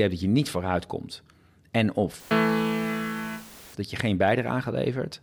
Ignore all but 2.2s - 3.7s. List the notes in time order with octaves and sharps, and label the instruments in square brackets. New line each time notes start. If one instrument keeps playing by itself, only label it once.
[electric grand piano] E3 A3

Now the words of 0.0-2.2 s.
hebt dat je niet vooruit komt en of